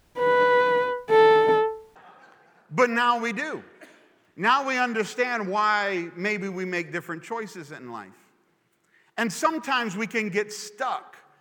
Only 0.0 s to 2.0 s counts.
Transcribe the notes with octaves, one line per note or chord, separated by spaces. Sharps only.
B4
A4